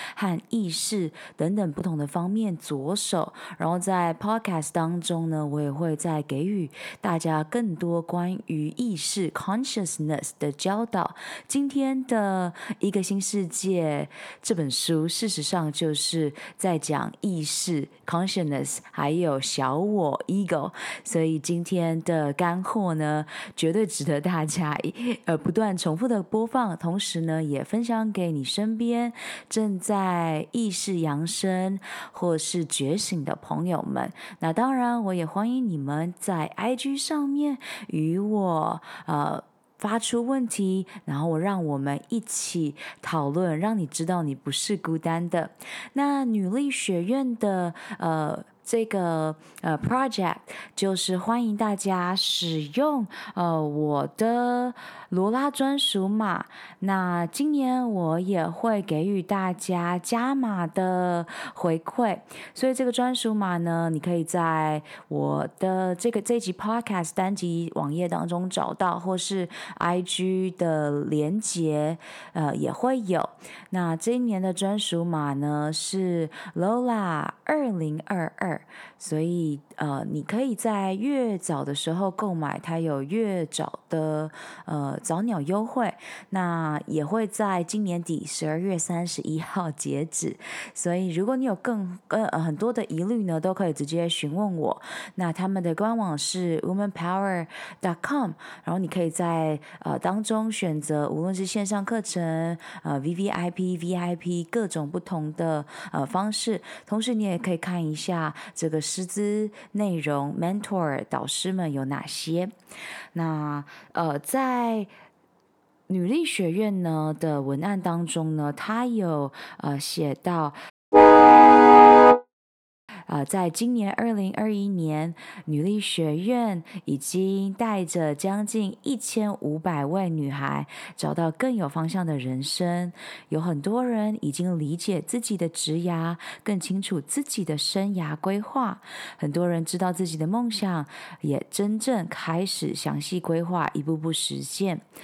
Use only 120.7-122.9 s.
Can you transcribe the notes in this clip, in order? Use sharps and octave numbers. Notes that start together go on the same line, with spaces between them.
B3 D#4 G#4 B4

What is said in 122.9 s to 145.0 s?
呃，在今年二零二一年，女力学院已经带着将近一千五百位女孩找到更有方向的人生。有很多人已经理解自己的职涯，更清楚自己的生涯规划。很多人知道自己的梦想，也真正开始详细规划，一步步实现。